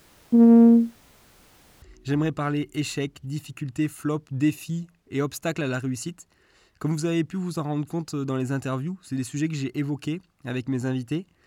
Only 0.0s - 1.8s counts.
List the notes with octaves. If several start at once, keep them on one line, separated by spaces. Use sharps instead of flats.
A#3